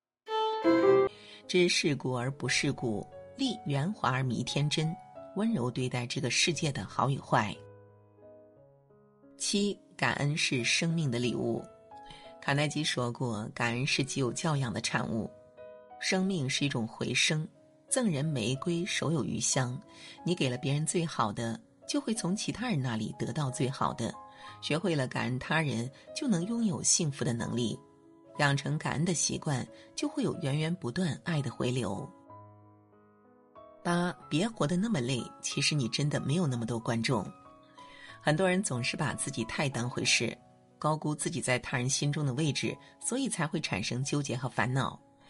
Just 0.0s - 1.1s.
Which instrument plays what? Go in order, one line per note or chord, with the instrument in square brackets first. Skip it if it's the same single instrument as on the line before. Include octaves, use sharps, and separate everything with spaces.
[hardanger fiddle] A4
[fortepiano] E4 [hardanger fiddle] C5
[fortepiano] G4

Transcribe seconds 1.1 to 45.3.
知世故而不世故，立圆滑而迷天真，温柔对待这个世界的好与坏。七，感恩是生命的礼物。卡耐基说过：“感恩是极有教养的产物。”生命是一种回声，赠人玫瑰，手有余香。你给了别人最好的，就会从其他人那里得到最好的。学会了感恩他人，就能拥有幸福的能力。养成感恩的习惯，就会有源源不断爱的回流。八，别活得那么累，其实你真的没有那么多观众。很多人总是把自己太当回事，高估自己在他人心中的位置，所以才会产生纠结和烦恼。